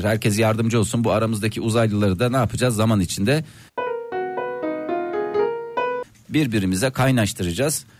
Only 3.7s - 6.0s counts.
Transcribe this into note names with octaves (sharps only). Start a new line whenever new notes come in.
B4
A#4
F#4
B4
D#4
F4
G#4
G#4
A#4
B4